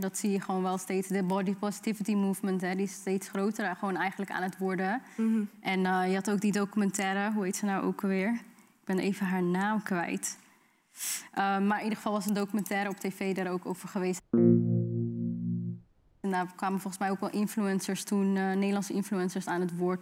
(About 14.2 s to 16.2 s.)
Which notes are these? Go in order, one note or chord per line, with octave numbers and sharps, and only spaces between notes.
A#2 F3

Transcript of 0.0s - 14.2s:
Dat zie je gewoon wel steeds. De body positivity movement, hè, die is steeds groter gewoon eigenlijk aan het worden. Mhm. En je had ook die documentaire, hoe heet ze nou ook alweer? Ik ben even haar naam kwijt. Eh, maar in ieder geval was een documentaire op tv daar ook over geweest.